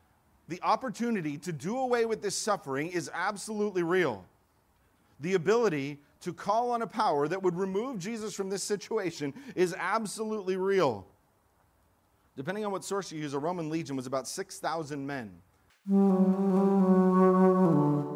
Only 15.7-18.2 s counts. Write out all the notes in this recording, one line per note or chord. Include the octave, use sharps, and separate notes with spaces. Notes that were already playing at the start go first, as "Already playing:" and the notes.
G3
F#3
G3
F#3
G3
F#3
E3
D3